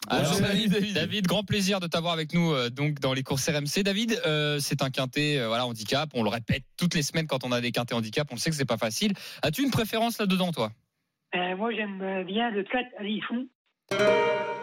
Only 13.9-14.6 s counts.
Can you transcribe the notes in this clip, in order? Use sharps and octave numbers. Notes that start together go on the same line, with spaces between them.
G3
G#3
A#4